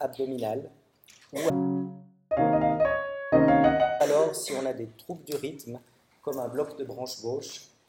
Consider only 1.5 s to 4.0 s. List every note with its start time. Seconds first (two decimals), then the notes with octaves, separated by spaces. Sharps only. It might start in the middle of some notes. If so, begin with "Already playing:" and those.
Already playing: C#3 F#3 C#4
2.31 D#5
2.37 C3 D#3 A#3 C#5 F5
2.53 D#5
2.61 F5
2.69 D#5
2.80 D#5
2.85 C#5
3.32 C3 D#3 A#3 C#4 D#5
3.48 C#5 F5
3.64 D#5 F#5
3.80 D#5 F#5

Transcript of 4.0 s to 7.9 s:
alors si on a des troubles du rythme, comme un bloc de branche gauche,